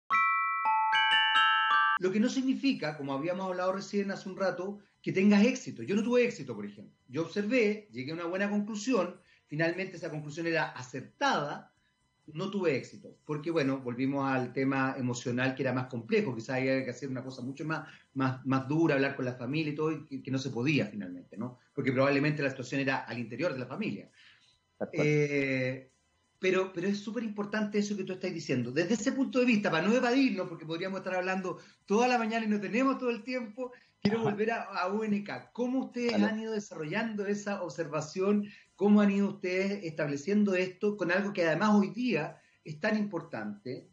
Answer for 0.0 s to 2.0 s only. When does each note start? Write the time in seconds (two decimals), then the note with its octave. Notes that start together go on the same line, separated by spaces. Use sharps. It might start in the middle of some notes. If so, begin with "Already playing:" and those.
0.10 C#6 E6 B6 D7
0.65 A5
0.93 G6 G#6 C#7 D7 F#7
1.11 A6 F7 F#7
1.35 E6 G6 G#6 F7 G7
1.71 D6 G6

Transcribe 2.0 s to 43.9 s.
Lo que no significa, como habíamos hablado recién hace un rato, que tengas éxito. Yo no tuve éxito, por ejemplo. Yo observé, llegué a una buena conclusión, finalmente esa conclusión era acertada, no tuve éxito, porque bueno, volvimos al tema emocional que era más complejo, quizás había que hacer una cosa mucho más, más, más dura, hablar con la familia y todo, y que no se podía finalmente, ¿no? Porque probablemente la situación era al interior de la familia. Eh, pero, pero es súper importante eso que tú estás diciendo. Desde ese punto de vista, para no evadirnos, porque podríamos estar hablando toda la mañana y no tenemos todo el tiempo, quiero volver a, UNK. ¿Cómo ustedes han ido desarrollando esa observación? ¿Cómo han ido ustedes estableciendo esto con algo que además hoy día es tan importante,